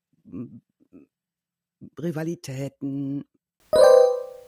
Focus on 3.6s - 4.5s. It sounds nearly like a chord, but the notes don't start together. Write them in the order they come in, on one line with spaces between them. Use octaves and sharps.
D#5 B4 C5 D5 G5